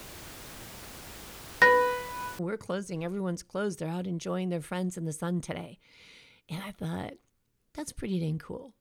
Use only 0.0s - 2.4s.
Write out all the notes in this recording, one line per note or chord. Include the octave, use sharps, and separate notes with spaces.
B4 A#6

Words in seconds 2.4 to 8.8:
we're closing. Everyone's closed. They're out enjoying their friends in the sun today. And I thought, that's pretty dang cool,